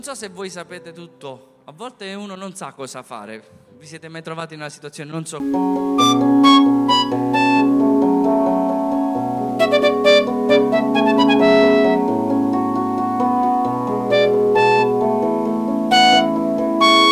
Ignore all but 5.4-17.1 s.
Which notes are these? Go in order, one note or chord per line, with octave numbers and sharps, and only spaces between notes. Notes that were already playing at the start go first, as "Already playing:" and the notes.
Already playing: C#4 G#4
F#3
C#4
B2 D6
C#4
C#4 C#6
B2
C#4 B5
B2
C#4 A5
G#3
A3
F#3
A3
F#3
C#4
C#4
B2
G#3
F#4 E5
D5
F#4 D5
G#3 D5
B3
C#3 D5
A3 E5
A3 G#5
A5
C#3 B5
G#5
F#3 E5
B3
F#3
A2
C#4
F#4
F#4
F#4
B3
F#4
B2
G#3
B2 D5
B3
B2 A5
B3
A3
E3
A3
C#4
E3 F#5
E3
E4
E3
G#4 C#6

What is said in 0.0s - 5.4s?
so se voi sapete tutto, a volte uno non sa cosa fare, vi siete mai trovati in una situazione non so